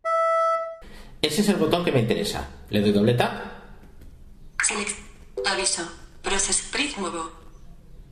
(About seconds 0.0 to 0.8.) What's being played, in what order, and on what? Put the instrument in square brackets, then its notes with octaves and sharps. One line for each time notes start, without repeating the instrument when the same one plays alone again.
[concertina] E5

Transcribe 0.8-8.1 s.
ese es el botón que me interesa. Le doy doble tap. Select. Aviso. Process Prismogo.